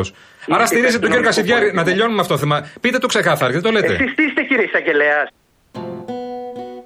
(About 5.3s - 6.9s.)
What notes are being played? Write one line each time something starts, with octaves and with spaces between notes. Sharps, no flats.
G#2 C3 F3 F#3 A3
B3
B3 F#4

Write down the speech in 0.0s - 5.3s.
αυτός. Άρα Γιατί στηρίζετε τον κύριο υπεύθυνο Κασιδιάρη. νομικό Να τελειώνουμε με αυτό το θέμα. Πείτε το ξεκάθαρα, γιατί το λέτε. Εσείς τι είστε, κύριε Εισαγγελέα.